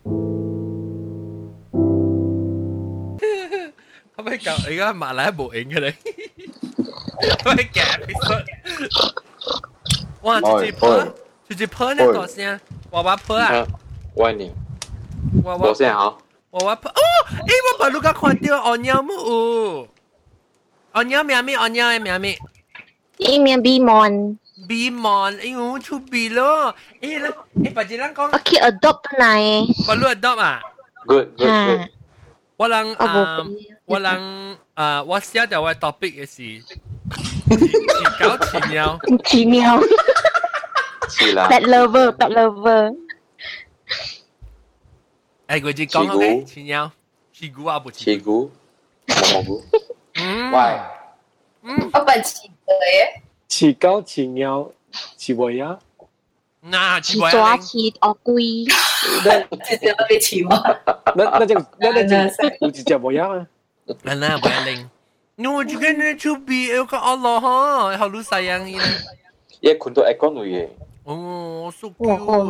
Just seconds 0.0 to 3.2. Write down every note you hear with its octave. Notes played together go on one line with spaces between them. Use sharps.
G#2 E3 A3
G2 E3 G3 C4 E4